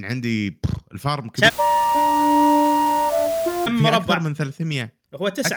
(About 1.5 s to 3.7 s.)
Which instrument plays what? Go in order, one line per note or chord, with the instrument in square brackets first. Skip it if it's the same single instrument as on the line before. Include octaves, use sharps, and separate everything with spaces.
[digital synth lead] D5 [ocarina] A#5
[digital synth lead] D4
[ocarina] E5
[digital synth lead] F4